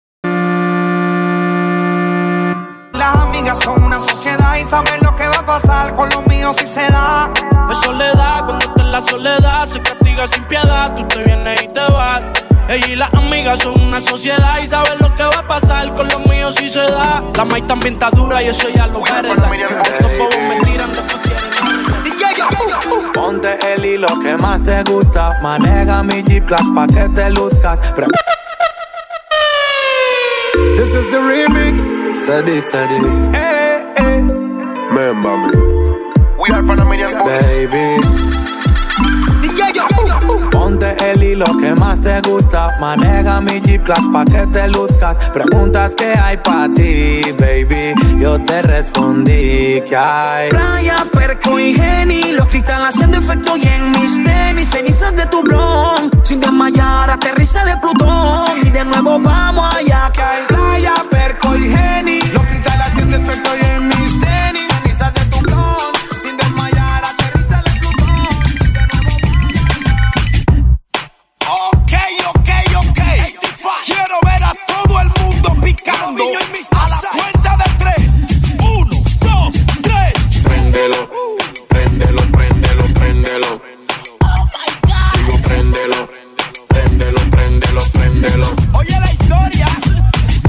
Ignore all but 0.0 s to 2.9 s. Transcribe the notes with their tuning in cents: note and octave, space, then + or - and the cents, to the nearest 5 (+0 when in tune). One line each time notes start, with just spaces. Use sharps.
F3 +25 D4 +0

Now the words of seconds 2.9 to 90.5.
las amigas son una sociedad y saben lo que va a pasar con los míos si se da. De soledad, cuando está en la soledad, se castiga sin piedad. Tú te vienes y te vas. Ella y las amigas son una sociedad y saben lo que va a pasar con los míos si se da. La maíz también está dura y eso ya lo hereda. Estos bobos me tiran, quieren Ponte el hilo que más te gusta. Maneja mi Jeep Class pa' que te luzcas. Pre- This is the remix. Steady, steady. Hey, hey. Remember me. We are Panamanian boys. Baby. Ponte el hilo que más te gusta. Maneja mi Jeep Class pa' que te luzcas. Preguntas que hay pa' ti, baby. Yo te respondí que hay. Playa, perco y geni, los cristales haciendo efecto y en mis tenis, cenizas de tu blon. Sin desmayar, aterriza de Plutón y de nuevo vamos allá que hay. Playa, perco y geni, los cristales haciendo efecto y en mis